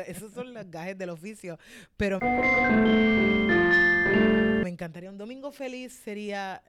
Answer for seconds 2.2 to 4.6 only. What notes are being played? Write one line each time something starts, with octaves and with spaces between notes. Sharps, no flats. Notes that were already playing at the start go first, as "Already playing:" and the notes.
B3 C7
C4
C7
B3
A3 G6
A3 G7
D6
G3
G7
F3 A6
A6
A6
G3
A3 F7
A6